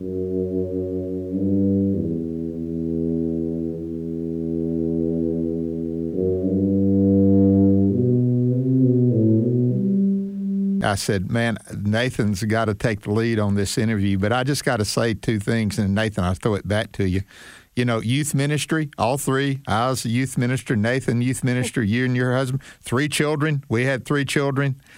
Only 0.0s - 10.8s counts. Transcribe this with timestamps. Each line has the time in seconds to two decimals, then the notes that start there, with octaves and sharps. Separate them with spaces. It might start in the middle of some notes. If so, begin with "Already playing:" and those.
Already playing: F#2
1.33 G2
1.94 E2
2.54 E2
3.73 E2
6.13 F#2
6.43 G2
7.92 B2
8.52 C3
8.82 B2
9.11 A2
9.41 B2
9.72 G3
10.31 G3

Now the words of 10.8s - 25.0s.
I said, "Man, Nathan's got to take the lead on this interview." But I just got to say two things, and Nathan, I'll throw it back to you. You know, youth ministry, all three. I was a youth minister, Nathan, youth minister, you and your husband, three children. We had three children,